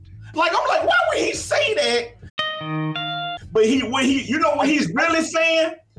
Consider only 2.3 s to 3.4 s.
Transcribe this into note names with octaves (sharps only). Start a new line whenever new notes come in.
D#5
D#3
F5